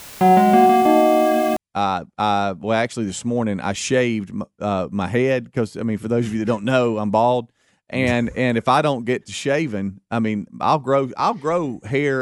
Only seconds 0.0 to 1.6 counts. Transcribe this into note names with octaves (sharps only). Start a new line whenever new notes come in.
F#3 F#4 F#5
G#3
A#3 F#4 F#5
A#3
A#3 D#4 D#5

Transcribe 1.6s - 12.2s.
uh, I well, actually this morning, I shaved m- uh, my head because I mean, for those of you that don't know, I'm bald, and and if I don't get to shaving, I mean, I'll grow I'll grow hair